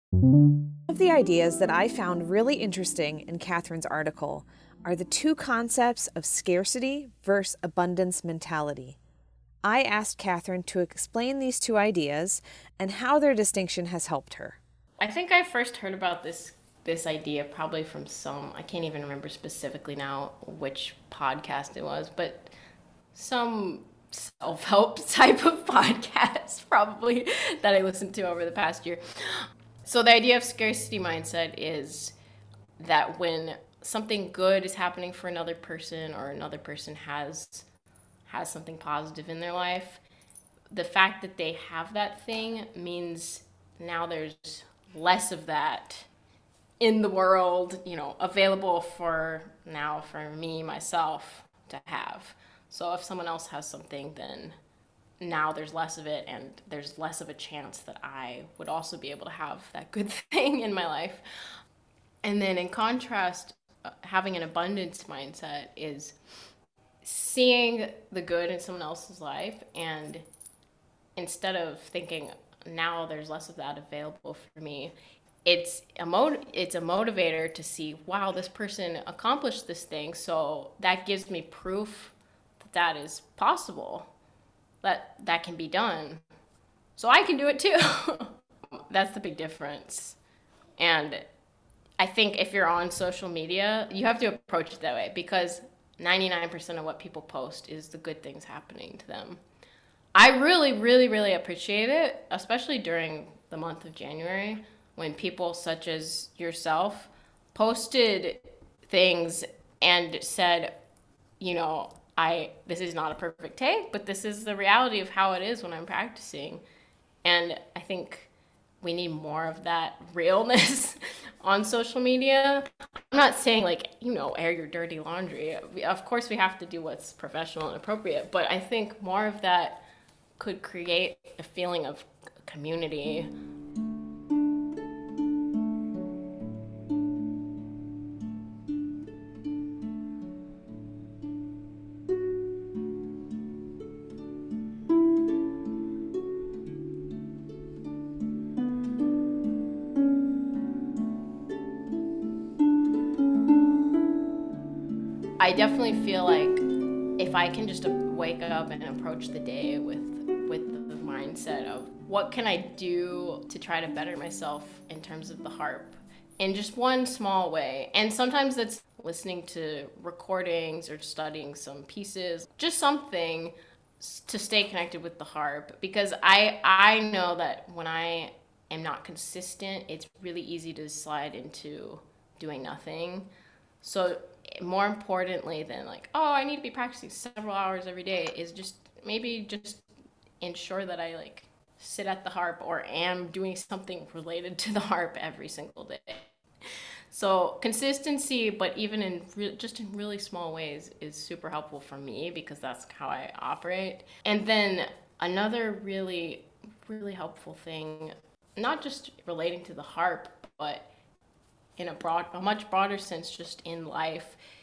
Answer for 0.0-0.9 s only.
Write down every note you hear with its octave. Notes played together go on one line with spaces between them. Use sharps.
F#2
C3
D3